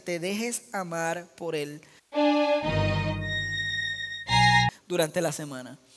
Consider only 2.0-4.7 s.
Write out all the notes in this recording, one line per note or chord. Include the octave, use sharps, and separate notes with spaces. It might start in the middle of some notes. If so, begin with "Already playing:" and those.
D4 G#5
G1 D#3 D#4 D#5
A#6
B1 G#5 A#5 A#6 C7